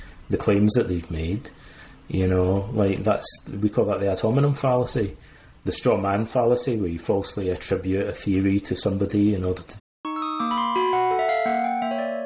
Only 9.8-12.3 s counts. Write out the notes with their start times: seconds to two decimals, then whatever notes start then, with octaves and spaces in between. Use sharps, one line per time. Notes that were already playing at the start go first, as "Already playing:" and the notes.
10.05 D#4 C#6
10.16 E6
10.22 D#6
10.40 A#3 D6
10.51 B5
10.57 C6
10.75 F#4 B5
10.93 F#5
11.11 A4
11.19 E5
11.29 F5
11.46 A#3 F#5
11.64 G5
11.82 A#3 E5
11.91 C#5
11.98 D5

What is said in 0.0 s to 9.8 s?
the claims that they've made. You know, like that's we call that the ad hominem fallacy. the straw man fallacy, where you falsely attribute a theory to somebody in order to